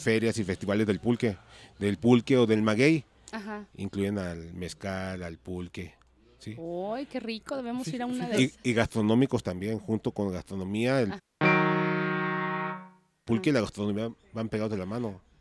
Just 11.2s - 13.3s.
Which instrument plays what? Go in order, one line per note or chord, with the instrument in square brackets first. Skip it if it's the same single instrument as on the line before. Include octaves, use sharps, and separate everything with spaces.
[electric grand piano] D#3 F#3 D7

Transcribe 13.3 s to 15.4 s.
pulque y la gastronomía van pegados de la mano.